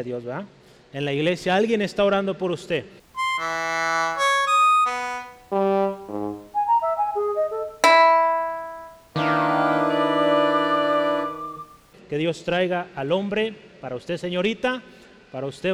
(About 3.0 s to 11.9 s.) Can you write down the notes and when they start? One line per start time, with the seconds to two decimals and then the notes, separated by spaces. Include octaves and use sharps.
3.17 C6
3.39 E3
4.17 C#5
4.47 D#6
4.86 B3
5.52 G3
6.09 G#2
6.54 G#5
6.67 A#5
6.81 E5
6.97 G#5
7.15 G#4
7.35 D#5
7.50 A4
7.84 E4
9.16 D#3 A#3 D4 E4 B4 D6
9.90 D5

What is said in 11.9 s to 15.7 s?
Que Dios traiga al hombre, para usted señorita, para usted